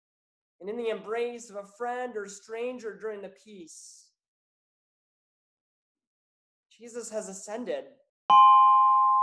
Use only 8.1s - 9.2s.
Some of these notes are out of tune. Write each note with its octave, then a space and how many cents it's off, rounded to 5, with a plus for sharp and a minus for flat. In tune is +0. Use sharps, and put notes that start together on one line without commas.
G#5 +0 C6 +0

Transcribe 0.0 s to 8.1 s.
and in the embrace of a friend or stranger during the peace. Jesus has ascended,